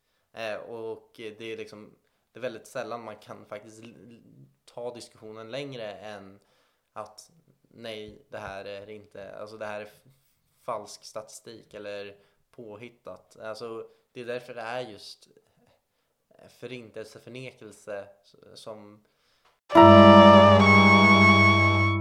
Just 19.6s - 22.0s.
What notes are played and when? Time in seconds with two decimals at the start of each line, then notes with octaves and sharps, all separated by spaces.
19.75 G2 G#3 E4 D5 A#5
20.65 C#6